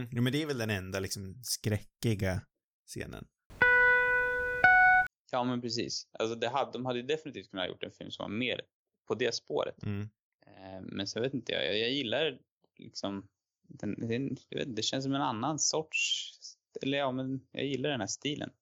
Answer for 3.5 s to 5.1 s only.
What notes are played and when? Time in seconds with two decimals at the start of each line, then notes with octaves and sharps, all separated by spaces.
3.62 B4
4.64 F#5